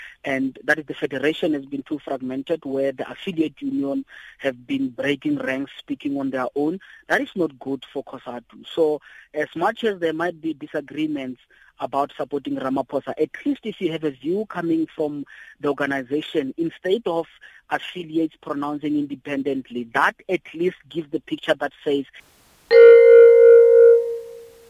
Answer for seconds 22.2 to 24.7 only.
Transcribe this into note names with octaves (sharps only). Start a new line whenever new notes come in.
A#4 C5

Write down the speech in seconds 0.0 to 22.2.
and that is the federation has been too fragmented where the affiliate union have been breaking ranks, speaking on their own. That is not good for COSATU. So as much as there might be disagreements about supporting Ramaphosa, at least if you have a view coming from the organization, instead of affiliates pronouncing independently, that at least gives the picture that says